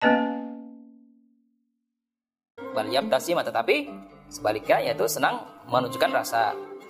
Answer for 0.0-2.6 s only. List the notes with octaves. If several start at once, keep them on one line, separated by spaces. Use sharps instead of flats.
A#3 B3 C#4 B4 D#5 A5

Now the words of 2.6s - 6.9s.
bal yabtasima tetapi sebaliknya yaitu senang menunjukkan rasa